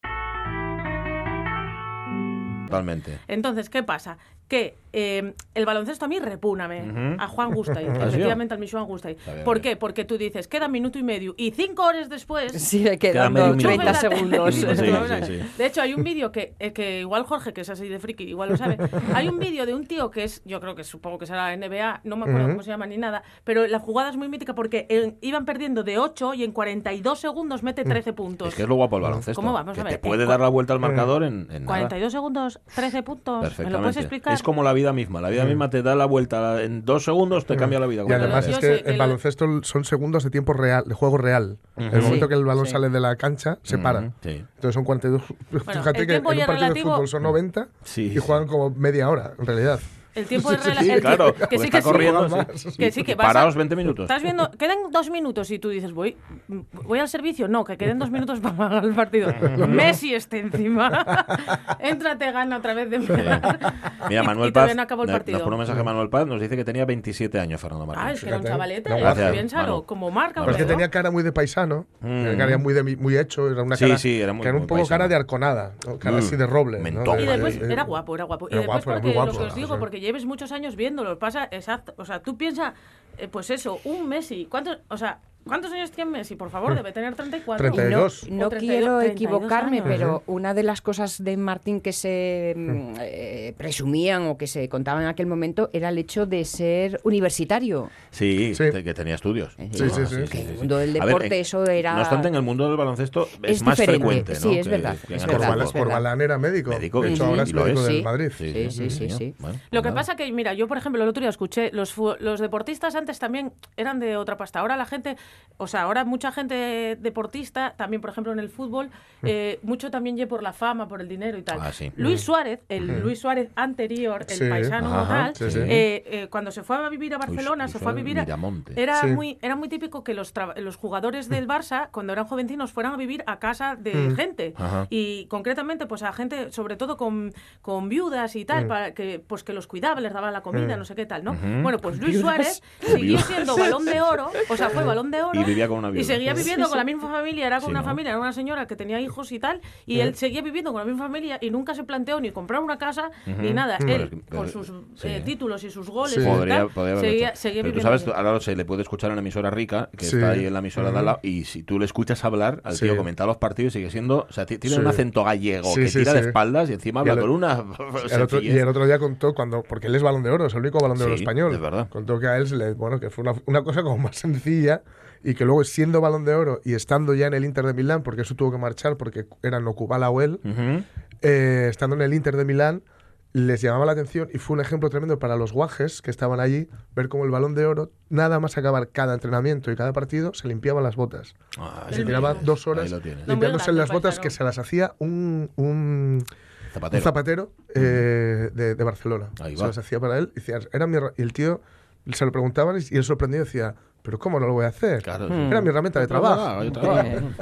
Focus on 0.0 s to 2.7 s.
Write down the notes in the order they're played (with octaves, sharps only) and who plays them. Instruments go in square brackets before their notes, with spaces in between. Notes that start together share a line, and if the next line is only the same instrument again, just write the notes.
[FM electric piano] A1 [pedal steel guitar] F#4 A4
[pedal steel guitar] A4
[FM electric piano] A2 E3 [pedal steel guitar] E4 G4
[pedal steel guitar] E4
[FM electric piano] A1 [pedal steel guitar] D#4 F#4
[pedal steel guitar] D#4 F#4
[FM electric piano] A2 E3 [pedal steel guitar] E4 G4
[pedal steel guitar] F#4 A4
G4
[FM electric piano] A2 [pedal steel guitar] F#4 A4
[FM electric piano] G3 B3
A2